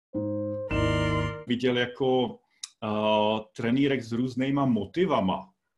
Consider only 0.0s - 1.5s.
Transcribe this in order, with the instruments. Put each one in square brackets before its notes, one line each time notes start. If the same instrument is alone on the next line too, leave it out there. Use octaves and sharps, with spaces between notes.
[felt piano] G#2 [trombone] C5
[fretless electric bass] G#1 D#2 [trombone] D#4 [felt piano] E4 E7 [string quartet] A#4 D5 C6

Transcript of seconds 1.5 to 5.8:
viděl jako uh, trenýrek s různýma motivama.